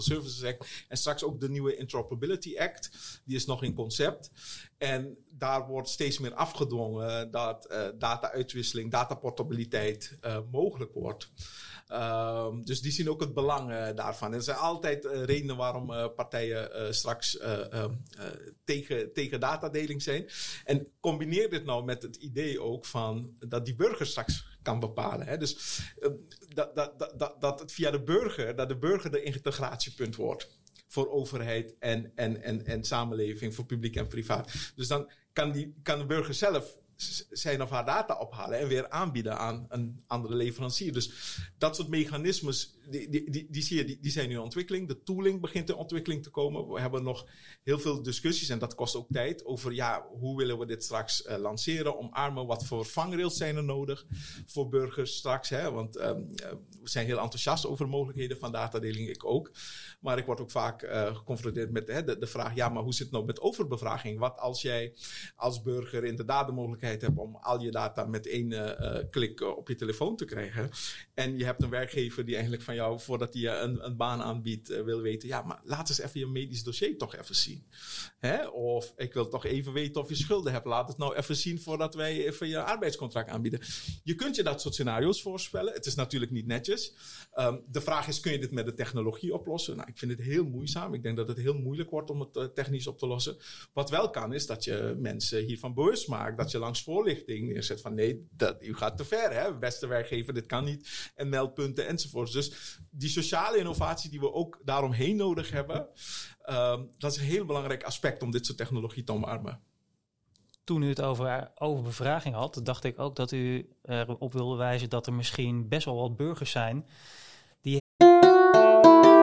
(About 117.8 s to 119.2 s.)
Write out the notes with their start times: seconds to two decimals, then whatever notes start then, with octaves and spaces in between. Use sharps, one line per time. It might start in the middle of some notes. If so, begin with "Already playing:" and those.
118.01 F4
118.23 F#4
118.54 A3
118.84 E4
119.03 G4